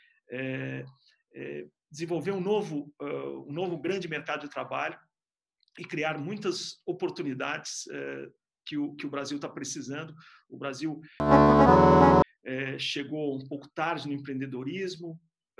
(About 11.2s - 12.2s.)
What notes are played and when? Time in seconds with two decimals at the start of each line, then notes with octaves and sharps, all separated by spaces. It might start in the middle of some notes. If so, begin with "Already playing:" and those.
Already playing: D2 D3 A3
11.30 C#4
11.48 B3
11.58 C#4
11.65 E2 D3 F#3 B3
12.00 C#4